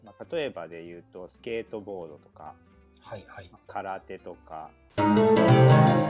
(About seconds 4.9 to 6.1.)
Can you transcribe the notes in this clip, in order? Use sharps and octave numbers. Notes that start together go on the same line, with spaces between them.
G#2 D#4
A3
F3 C#4 E4
C3
G#2 D#3 C#4
D#4 F4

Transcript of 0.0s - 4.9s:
まあ、例えばで言うとスケートボードとかはいはい。まあ空手とか